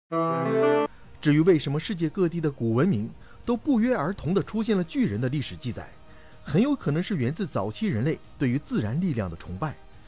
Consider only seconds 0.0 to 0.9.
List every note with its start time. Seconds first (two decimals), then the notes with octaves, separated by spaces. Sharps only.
0.12 E3
0.29 C3
0.45 A3
0.62 D4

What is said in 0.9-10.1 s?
至于为什么世界各地的古文明都不约而同地出现了巨人的历史记载？很有可能是源自早期人类对于自然力量的崇拜，